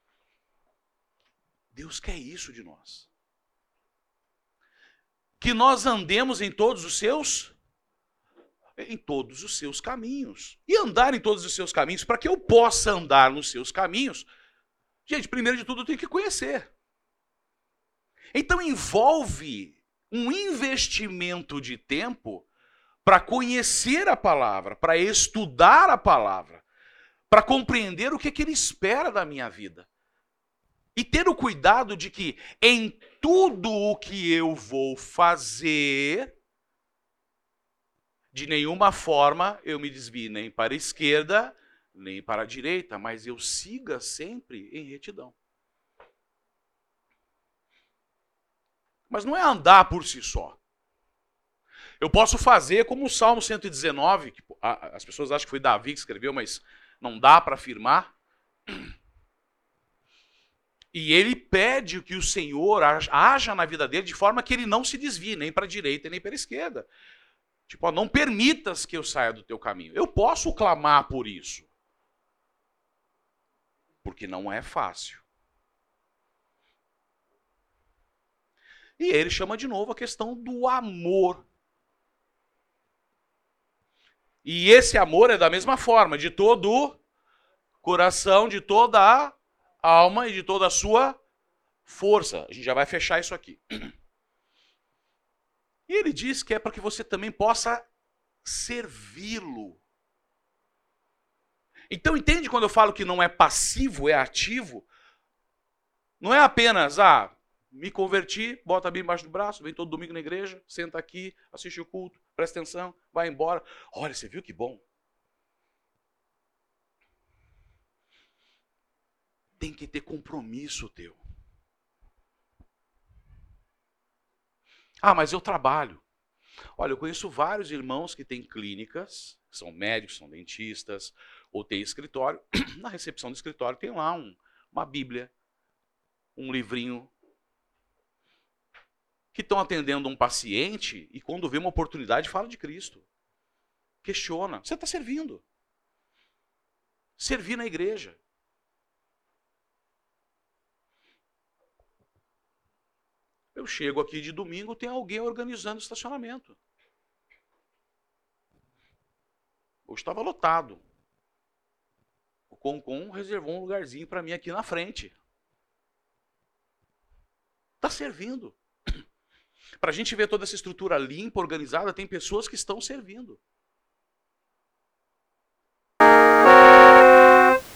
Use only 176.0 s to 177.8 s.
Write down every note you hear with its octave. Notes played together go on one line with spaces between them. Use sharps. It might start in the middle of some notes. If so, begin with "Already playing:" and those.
Already playing: A#3 D#4 G#4 A#4
C4 F#4 A#4 C#5
C#5
C5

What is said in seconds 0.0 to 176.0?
Deus quer isso de nós. Que nós andemos em todos os seus em todos os seus caminhos. E andar em todos os seus caminhos, para que eu possa andar nos seus caminhos, gente, primeiro de tudo eu tenho que conhecer. Então envolve um investimento de tempo para conhecer a palavra, para estudar a palavra, para compreender o que, é que ele espera da minha vida. E ter o cuidado de que em tudo o que eu vou fazer, de nenhuma forma eu me desvie nem para a esquerda, nem para a direita, mas eu siga sempre em retidão. Mas não é andar por si só. Eu posso fazer como o Salmo 119, que as pessoas acham que foi Davi que escreveu, mas não dá para afirmar. E ele pede que o Senhor haja na vida dele de forma que ele não se desvie nem para a direita nem para a esquerda. Tipo, ó, não permitas que eu saia do teu caminho. Eu posso clamar por isso. Porque não é fácil. E ele chama de novo a questão do amor. E esse amor é da mesma forma, de todo o coração, de toda a alma e de toda a sua força. A gente já vai fechar isso aqui. E ele diz que é para que você também possa servi-lo. Então entende quando eu falo que não é passivo, é ativo? Não é apenas, ah, me converti, bota a Bíblia embaixo do braço, vem todo domingo na igreja, senta aqui, assiste o culto, presta atenção, vai embora. Olha, você viu que bom? Tem que ter compromisso teu. Ah, mas eu trabalho. Olha, eu conheço vários irmãos que têm clínicas, são médicos, são dentistas, ou têm escritório. Na recepção do escritório tem lá um, uma Bíblia, um livrinho que estão atendendo um paciente e quando vê uma oportunidade fala de Cristo. Questiona. Você está servindo. Servir na igreja. Eu chego aqui de domingo, tem alguém organizando o estacionamento. Hoje estava lotado. Concon reservou um lugarzinho para mim aqui na frente. Está servindo. Para a gente ver toda essa estrutura limpa, organizada, tem pessoas que estão servindo.